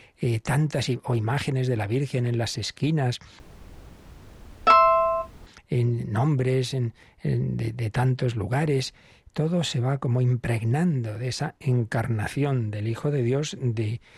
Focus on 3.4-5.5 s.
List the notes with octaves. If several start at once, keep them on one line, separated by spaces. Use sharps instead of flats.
E5 C6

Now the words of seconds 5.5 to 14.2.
en nombres en, de, de, tantos lugares. Todo se va como impregnando de esa encarnación del Hijo de Dios de,